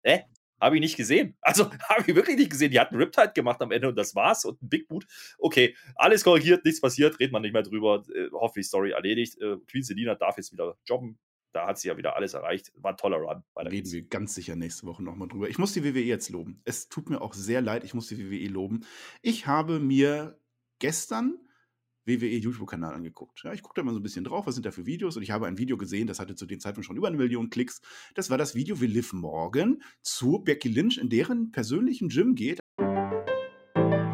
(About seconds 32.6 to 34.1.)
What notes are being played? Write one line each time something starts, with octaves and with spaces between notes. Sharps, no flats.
G2 G3 D4
G4
A4
C5
A2 E3 G3 C5
D5